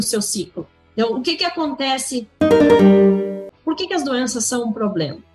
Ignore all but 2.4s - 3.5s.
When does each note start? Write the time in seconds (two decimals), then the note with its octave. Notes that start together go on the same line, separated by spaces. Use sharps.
2.41 D#4
2.51 A#4
2.60 D4
2.70 A#4
2.79 G3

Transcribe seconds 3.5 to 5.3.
Por que, que as doenças são um problema?